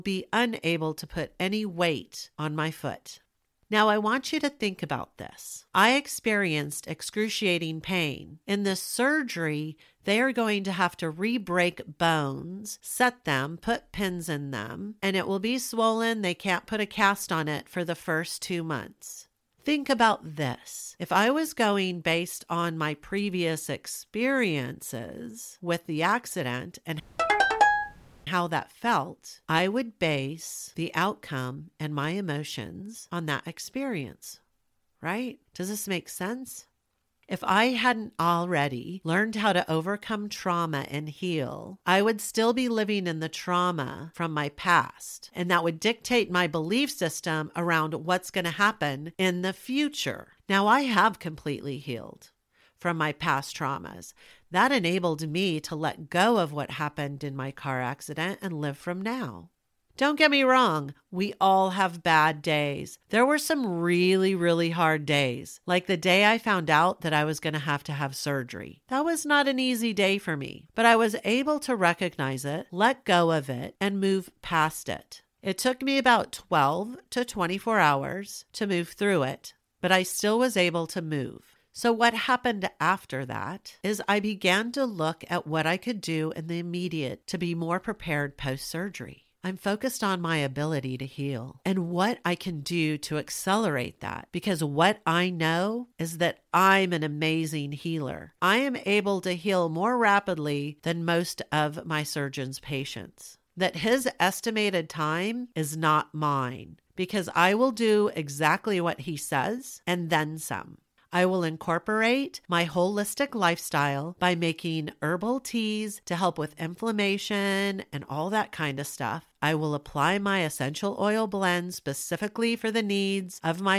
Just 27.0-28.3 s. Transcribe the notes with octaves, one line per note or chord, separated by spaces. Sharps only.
E5
G#4
G5
A4
G#5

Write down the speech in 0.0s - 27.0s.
be unable to put any weight on my foot. Now, I want you to think about this. I experienced excruciating pain. In this surgery, they are going to have to re break bones, set them, put pins in them, and it will be swollen. They can't put a cast on it for the first two months. Think about this. If I was going based on my previous experiences with the accident and